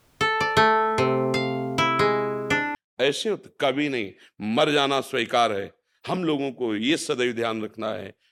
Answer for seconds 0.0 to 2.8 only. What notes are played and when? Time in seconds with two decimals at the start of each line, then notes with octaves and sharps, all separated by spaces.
0.21 A4
0.40 D5
0.57 A3
0.98 C3
1.34 F5
1.78 E4
1.99 G#3
2.50 D4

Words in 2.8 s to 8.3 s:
ऐसे होते कभी नहीं, मर जाना स्वीकार है। हम लोगों को ये सदैव ध्यान रखना है